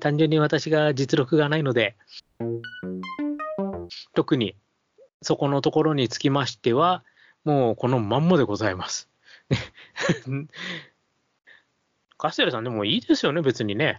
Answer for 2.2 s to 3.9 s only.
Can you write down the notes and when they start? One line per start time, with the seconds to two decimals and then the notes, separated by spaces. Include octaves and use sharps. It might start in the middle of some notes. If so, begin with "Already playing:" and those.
2.40 A#2
2.64 F#6
2.83 F#2
3.03 C6
3.19 D4
3.39 D#5
3.58 G3
3.73 F2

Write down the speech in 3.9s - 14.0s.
特にそこのところにつきましては、もうこのまんまでございます。ねカステルさんでもいいですよね、別にね。